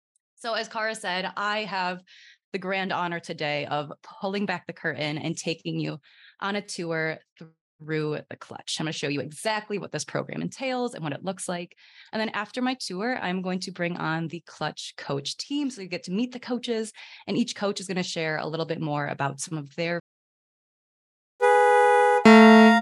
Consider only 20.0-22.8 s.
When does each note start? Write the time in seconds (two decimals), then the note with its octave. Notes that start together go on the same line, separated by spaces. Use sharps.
21.42 G#4 B4
22.25 A3 F5 A#5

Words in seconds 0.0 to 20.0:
So, as Kara said, I have the grand honor today of pulling back the curtain and taking you on a tour through the clutch. I'm going to show you exactly what this program entails and what it looks like. And then after my tour, I'm going to bring on the clutch coach team. So you get to meet the coaches, and each coach is going to share a little bit more about some of their